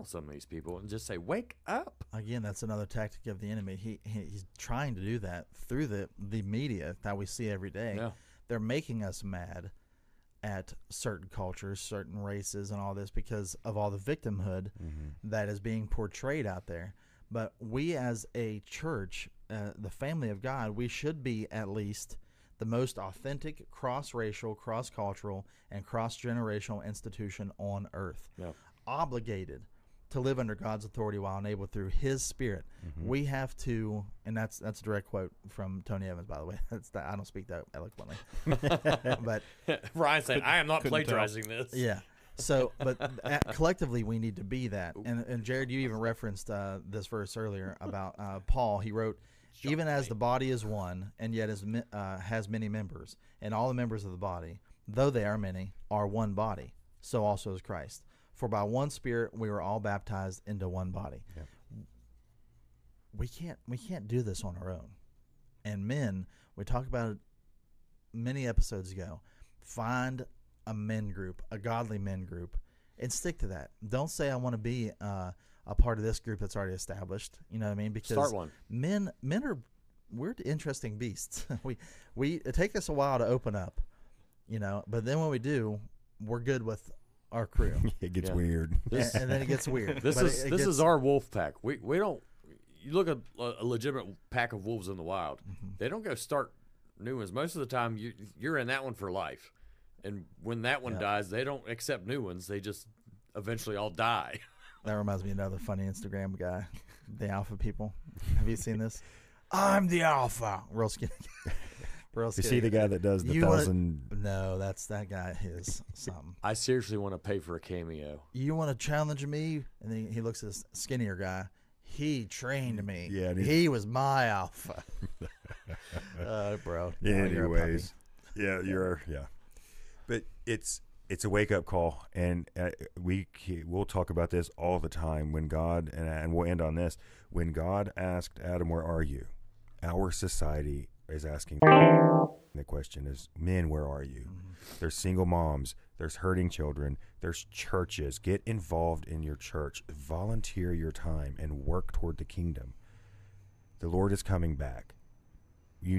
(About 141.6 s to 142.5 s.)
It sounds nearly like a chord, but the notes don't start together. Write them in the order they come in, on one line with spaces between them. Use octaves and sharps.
D#3 G4 C4 D4 E3